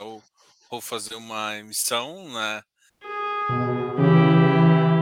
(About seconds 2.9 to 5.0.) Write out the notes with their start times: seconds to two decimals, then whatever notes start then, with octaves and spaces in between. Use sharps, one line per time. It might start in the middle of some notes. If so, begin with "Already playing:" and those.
3.03 G#4
3.49 B2
3.98 C#3 E3 E4 G4